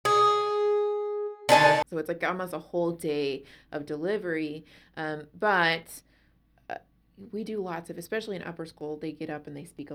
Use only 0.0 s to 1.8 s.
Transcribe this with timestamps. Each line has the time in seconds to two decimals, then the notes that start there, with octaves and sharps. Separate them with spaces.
0.05 G#4
1.49 D3 D#3 G#5 A5